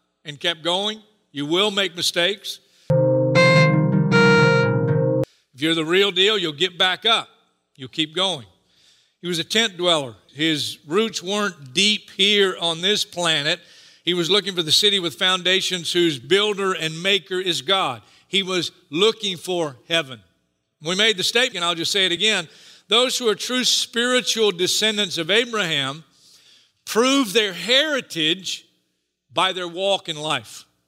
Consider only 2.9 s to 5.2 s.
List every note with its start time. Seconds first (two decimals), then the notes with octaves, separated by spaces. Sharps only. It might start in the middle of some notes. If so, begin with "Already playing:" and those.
Already playing: C3 D#3
3.34 C#3 F3 C5
3.53 D#3 G3
3.73 D#3 G3
3.92 D#3 G3
4.11 C#3 F3 A#4
4.36 C3 D#3
4.63 A#2 C#3
4.88 C3 D#3